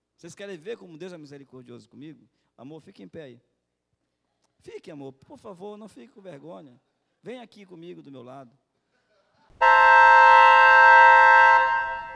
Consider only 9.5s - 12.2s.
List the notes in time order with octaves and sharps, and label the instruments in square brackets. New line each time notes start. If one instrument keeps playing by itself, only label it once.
[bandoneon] C5 E5 A5 A#5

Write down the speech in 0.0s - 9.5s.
Vocês querem ver como Deus é misericordioso comigo? Amor, fique em pé aí. Fique, amor, por favor, não fique com vergonha. Vem aqui comigo do meu lado.